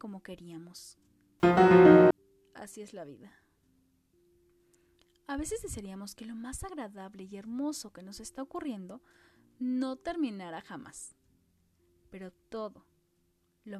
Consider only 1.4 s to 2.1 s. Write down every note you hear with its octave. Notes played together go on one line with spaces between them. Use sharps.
F3 F4
F#3 F#4
F3 F4
D#3 D#4